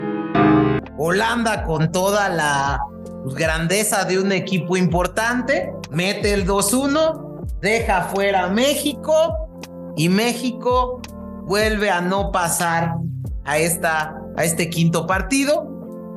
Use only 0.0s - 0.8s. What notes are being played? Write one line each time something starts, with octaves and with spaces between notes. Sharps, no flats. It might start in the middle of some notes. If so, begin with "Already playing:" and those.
Already playing: C#3 E3 G#3 D#4
C#2 C3 D#3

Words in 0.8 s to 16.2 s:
Holanda con toda la pues, grandeza de un equipo importante, mete el 2-1, deja fuera a México y México vuelve a no pasar a, esta, a este quinto partido.